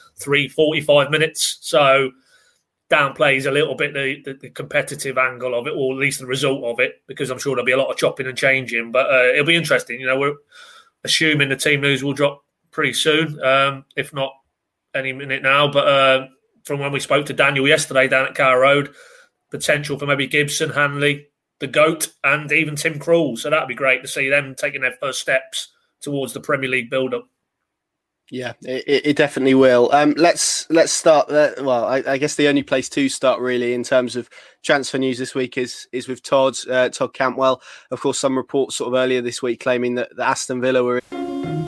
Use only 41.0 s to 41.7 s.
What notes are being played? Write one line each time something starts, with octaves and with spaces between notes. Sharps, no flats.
C#4 F4
C#4
D#3 F4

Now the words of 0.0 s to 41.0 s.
three 45 minutes. So downplays a little bit the, the, the, competitive angle of it, or at least the result of it, because I'm sure there'll be a lot of chopping and changing. But uh, it'll be interesting. You know, we're assuming the team news will drop pretty soon, um, if not any minute now. But uh, from when we spoke to Daniel yesterday down at Carrow Road, potential for maybe Gibson, Hanley, the GOAT, and even Tim Krul. So that'd be great to see them taking their first steps towards the Premier League build-up. Yeah, it, it definitely will. Um, let's let's start. Uh, well, I, I, guess the only place to start really in terms of transfer news this week is is with Todd uh, Todd Cantwell. Of course, some reports sort of earlier this week claiming that, that Aston Villa were